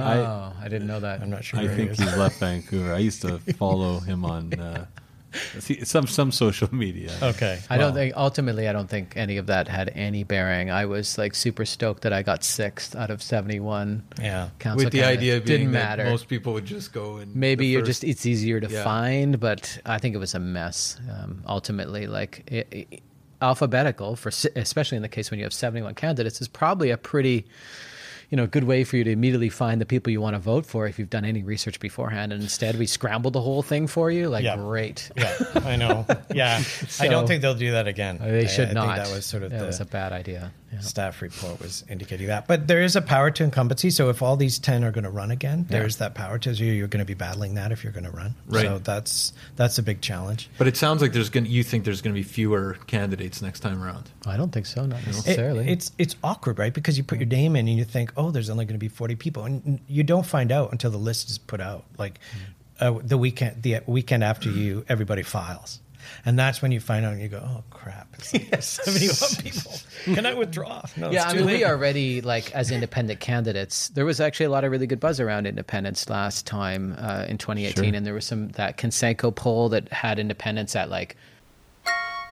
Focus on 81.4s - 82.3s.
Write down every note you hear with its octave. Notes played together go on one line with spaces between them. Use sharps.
F5 C#6 F6 A#6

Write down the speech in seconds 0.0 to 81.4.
I Oh, I didn't know that. I'm not sure. I where think he he's left Vancouver. I used to follow him on uh, some some social media. Okay. I don't think ultimately I don't think any of that had any bearing. I was like super stoked that I got sixth out of seventy one. Yeah. Council with the candidates. idea being didn't that matter. most people would just go and Maybe you're first- just it's easier to Yeah. find, but I think it was a mess. Um, ultimately, like it, it- alphabetical for especially in the case when you have seventy one candidates is probably a pretty you know good way for you to immediately find the people you want to vote for if you've done any research beforehand. And instead, we scrambled the whole thing for you. Like Yeah. great. Yeah, I know. Yeah, I don't think they'll do that again. They should I not. Think that was sort of that the was a bad idea. Yeah. staff report was indicating that. But there is a power to incumbency. So if all these ten are going to run again, there's that power to you. You're going to be battling that if you're going to run. Right. So that's that's a big challenge. But it sounds like there's going. You think there's going to be fewer candidates next time around? I don't think so. Not It- necessarily. it's it's awkward, right? Because you put your name in and you think, oh, there's only going to be 40 people, and you don't find out until the list is put out, like uh, the weekend the weekend after you everybody files. And that's when you find out and you go, oh crap, it's like 71 people. Can I withdraw? No, yeah, it's I mean, late. we already like as independent candidates. There was actually a lot of really good buzz around independence last time uh, in 2018, and there was some that Canseco poll that had independents at like,